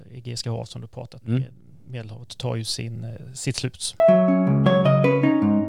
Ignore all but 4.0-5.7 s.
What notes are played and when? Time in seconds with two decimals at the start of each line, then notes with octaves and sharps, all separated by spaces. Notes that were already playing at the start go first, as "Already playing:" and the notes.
Already playing: E5
4.08 F#3
4.28 C#4
4.47 C#2
4.66 F#3 C#5
4.85 C#3 D#5
5.04 C#4 B4
5.23 C#4 D#4
5.42 G#2